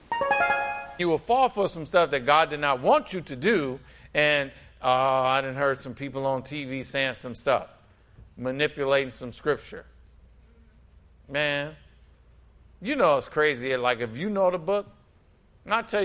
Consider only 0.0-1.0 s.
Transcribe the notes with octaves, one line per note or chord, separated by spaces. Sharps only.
A#5
C#5
G#5
F5
G#5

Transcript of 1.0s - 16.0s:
you will fall for some stuff that God did not want you to do. And uh, I didn't heard some people on TV saying some stuff, manipulating some scripture. Man, you know it's crazy. Like if you know the book, I'll tell